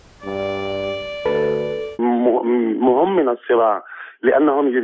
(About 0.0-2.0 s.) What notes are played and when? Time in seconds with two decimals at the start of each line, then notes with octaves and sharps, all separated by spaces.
0.25 G2 D5
1.26 D2 A4 B4